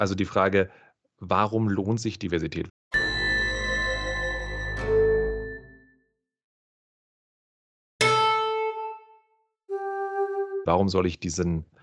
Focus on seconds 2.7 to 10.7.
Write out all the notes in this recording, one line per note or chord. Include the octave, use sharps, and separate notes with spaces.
G#1 A#2 C5 A6 B6
C3 F#3 A3
A4
G4